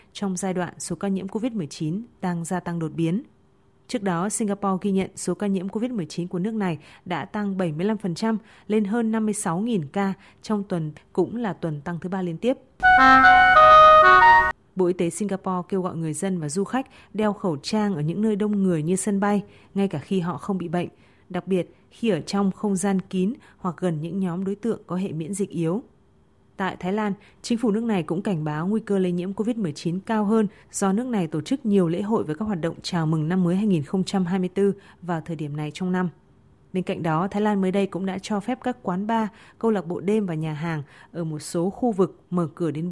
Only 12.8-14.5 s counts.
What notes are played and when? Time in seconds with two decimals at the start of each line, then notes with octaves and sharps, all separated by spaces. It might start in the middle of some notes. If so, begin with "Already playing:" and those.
12.84 F#5
12.98 C4
13.24 F#5
13.56 D#5
14.03 F#4
14.22 A#5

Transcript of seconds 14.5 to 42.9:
Bộ Y tế Singapore kêu gọi người dân và du khách đeo khẩu trang ở những nơi đông người như sân bay, ngay cả khi họ không bị bệnh, đặc biệt khi ở trong không gian kín hoặc gần những nhóm đối tượng có hệ miễn dịch yếu. Tại Thái Lan, chính phủ nước này cũng cảnh báo nguy cơ lây nhiễm COVID-19 cao hơn do nước này tổ chức nhiều lễ hội với các hoạt động chào mừng năm mới 2024 vào thời điểm này trong năm. Bên cạnh đó, Thái Lan mới đây cũng đã cho phép các quán bar, câu lạc bộ đêm và nhà hàng ở một số khu vực mở cửa đến